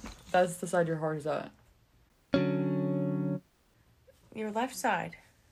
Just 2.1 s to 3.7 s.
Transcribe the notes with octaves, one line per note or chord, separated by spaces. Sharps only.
D3 F#3 C#4